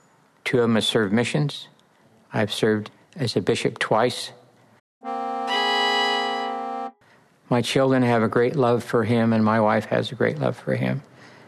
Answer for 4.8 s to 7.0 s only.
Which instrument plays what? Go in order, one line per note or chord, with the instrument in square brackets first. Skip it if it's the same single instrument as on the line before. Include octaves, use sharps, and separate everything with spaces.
[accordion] A#3 C4
[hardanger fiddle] G#4 B5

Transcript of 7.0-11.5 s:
My children have a great love for him, and my wife has a great love for him